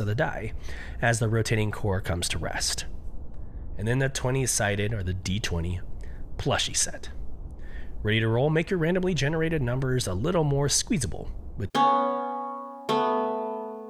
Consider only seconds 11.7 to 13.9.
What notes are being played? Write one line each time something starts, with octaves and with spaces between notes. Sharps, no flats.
B3 C#4
A3 B3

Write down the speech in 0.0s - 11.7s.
of the die as the rotating core comes to rest. And then the 20 sided, or the D20, plushie set. Ready to roll? Make your randomly generated numbers a little more squeezable with